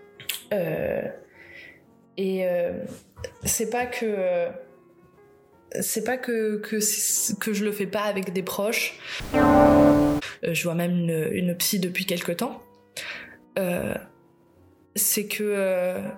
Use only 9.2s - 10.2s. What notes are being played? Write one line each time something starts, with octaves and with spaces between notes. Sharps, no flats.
E2 A2 D3 C4 D4